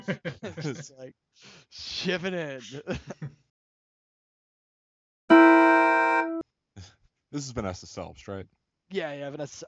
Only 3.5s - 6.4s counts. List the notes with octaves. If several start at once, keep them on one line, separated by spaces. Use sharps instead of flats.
E4 A#4 C5 G5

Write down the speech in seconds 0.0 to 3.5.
just like shiving in.